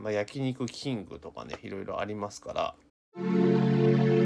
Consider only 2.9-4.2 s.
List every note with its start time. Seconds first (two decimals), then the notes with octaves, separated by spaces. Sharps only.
3.12 C#3 F#3 A3 F4 A4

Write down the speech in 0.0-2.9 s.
まあ、焼肉キングとかね、いろいろありますから、